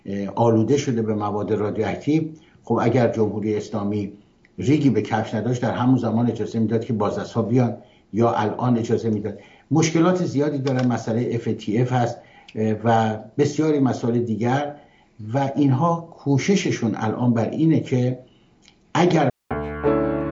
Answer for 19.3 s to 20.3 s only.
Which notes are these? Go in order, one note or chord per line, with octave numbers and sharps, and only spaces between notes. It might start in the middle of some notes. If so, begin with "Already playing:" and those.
D2
D3 A3 C#4 E4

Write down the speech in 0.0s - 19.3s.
آلوده شده به مواد رادیواکتیو. خب اگر جمهوری اسلامی ریگی به کفش نداشت در همون زمان اجازه می‌داد که ها بیان یا الان اجازه می‌داد. مشکلات زیادی دارن مسئله FATF هست و بسیاری مسائل دیگر. و اینها کوشششون الان بر اینه که اگر